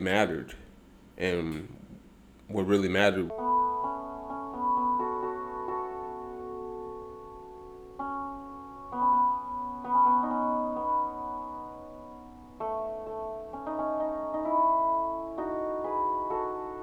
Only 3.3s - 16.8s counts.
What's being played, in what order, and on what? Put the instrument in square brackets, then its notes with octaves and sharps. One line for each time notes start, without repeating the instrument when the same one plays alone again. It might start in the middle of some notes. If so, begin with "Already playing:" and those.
Already playing: [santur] A3
B3
C#4
C#4
B3
B3
F#4 A4
F#4 A4
F#4 A4
C#4
B3
C#4
B3
B3
C#4
B3
D#4
C#4
B3
A3
A3
C#4
D#4
C#4
D#4
D#4
E4
D#4 F#4
G#4 B4
F#4 A4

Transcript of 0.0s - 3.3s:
mattered. And what really mattered